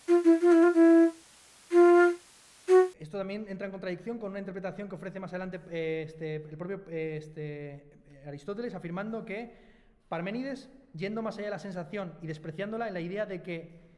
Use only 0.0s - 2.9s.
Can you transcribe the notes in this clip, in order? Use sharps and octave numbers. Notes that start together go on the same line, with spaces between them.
F4
E4
F4
E4
F4
E4
F4
F#4